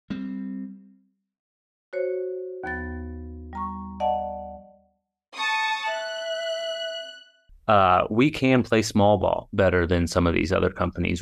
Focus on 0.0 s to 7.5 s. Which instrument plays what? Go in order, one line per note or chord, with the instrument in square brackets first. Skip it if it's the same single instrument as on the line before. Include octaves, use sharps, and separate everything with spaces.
[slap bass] G3 C4
[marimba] F#4 C5 C#5
D#2 F3 B3 A6
G3 A#5 C#6
D5 D#5 F#5 A5
[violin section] A5 C#6 D#6
[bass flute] E5 [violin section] F#6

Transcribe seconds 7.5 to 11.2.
uh, we can play small ball better than some of these other companies.